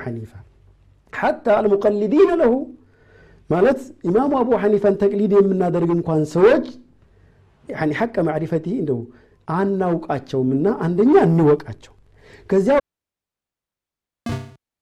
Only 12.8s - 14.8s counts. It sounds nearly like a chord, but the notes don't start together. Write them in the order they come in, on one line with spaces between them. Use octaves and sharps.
A#3 G2 C3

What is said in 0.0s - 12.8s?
حنيفة حتى المقلدين له ማለት ኢማሙ አቡ ሐኒፋን ተቅሊድ የምናደርግ እንኳን ሰዎች ሐቀ ማዕሪፈትህ እንደው አናውቃቸውምና አንደኛ እንወቃቸው። ከዚያ